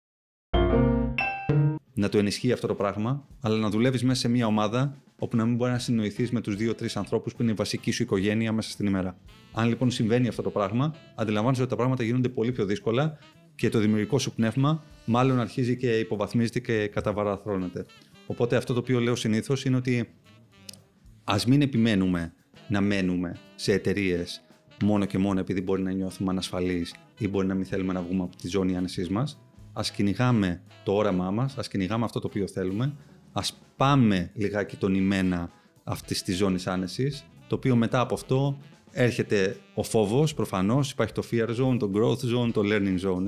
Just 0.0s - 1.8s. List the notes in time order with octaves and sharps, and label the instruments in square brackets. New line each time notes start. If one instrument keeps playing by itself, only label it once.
[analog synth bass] A#1 [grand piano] F#2 F4 G7
[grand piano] C3 A#3
G5 E7
[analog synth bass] D3 [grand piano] D#3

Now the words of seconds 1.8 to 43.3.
να το ενισχύει αυτό το πράγμα, αλλά να δουλεύεις μέσα σε μια ομάδα όπου να μην μπορεί να συνοηθείς με τους δύο-τρεις ανθρώπους που είναι η βασική σου οικογένεια μέσα στην ημέρα. Αν λοιπόν συμβαίνει αυτό το πράγμα, αντιλαμβάνεσαι ότι τα πράγματα γίνονται πολύ πιο δύσκολα και το δημιουργικό σου πνεύμα μάλλον αρχίζει και υποβαθμίζεται και καταβαραθρώνεται. Οπότε αυτό το οποίο λέω συνήθως είναι ότι Α μην επιμένουμε να μένουμε σε εταιρείες μόνο και μόνο επειδή μπορεί να νιώθουμε ανασφαλείς ή μπορεί να μην θέλουμε να βγούμε από τη ζώνη άνεσής μας. Α κυνηγάμε το όραμά μας, ας κυνηγάμε αυτό το οποίο θέλουμε, ας πάμε λιγάκι τον ημένα αυτής της ζώνης άνεσης, το οποίο μετά από αυτό έρχεται ο φόβος, προφανώς, υπάρχει το fear zone, το growth zone, το learning zone.